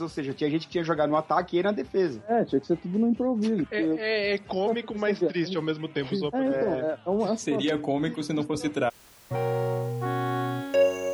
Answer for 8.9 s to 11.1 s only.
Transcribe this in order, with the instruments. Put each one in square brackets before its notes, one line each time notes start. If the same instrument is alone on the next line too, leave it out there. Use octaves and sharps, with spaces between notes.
[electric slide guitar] B2 G5 [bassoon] F#3 [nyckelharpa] A#4
[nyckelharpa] C#4 [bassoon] F#4
[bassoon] F#2 [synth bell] C#5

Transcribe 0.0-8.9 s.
Ou seja, tinha gente que tinha jogar no ataque e na defesa. É, tinha que ser tudo no improviso. É, é- é cômico, mas triste ao mesmo tempo. Só pra... É, então, é, é uma Seria cômico se não fosse trágico.